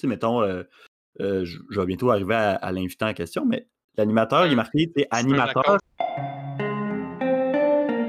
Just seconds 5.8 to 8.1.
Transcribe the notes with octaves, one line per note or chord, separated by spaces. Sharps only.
F5
C#3
G#3
F2
C4
D4
A#3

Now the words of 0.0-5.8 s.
tu sais, mettons, euh, euh, je, je vais bientôt arriver à, à l'invitant en question, mais l'animateur, il est marqué, tu sais, C'est animateur.